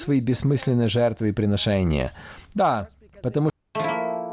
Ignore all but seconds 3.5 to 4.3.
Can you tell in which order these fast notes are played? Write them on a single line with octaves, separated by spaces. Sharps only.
A3 F3 E4 A#3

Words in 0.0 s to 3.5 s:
свои бессмысленные жертвы и приношения. Да, потому